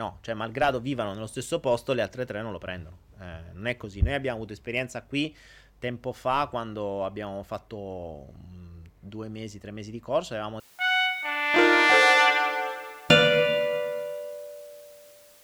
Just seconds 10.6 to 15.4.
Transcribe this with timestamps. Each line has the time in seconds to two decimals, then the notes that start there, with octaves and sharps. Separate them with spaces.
10.80 F#5
11.25 D4
11.54 D#4 F4 A#4
11.90 A4 C5 F#5
13.10 B4 D5 F5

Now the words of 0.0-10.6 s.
no cioè malgrado vivano nello stesso posto le altre tre non lo prendono eh, non è così noi abbiamo avuto esperienza qui tempo fa, quando abbiamo fatto mm, due mesi, tre mesi di corso, avevamo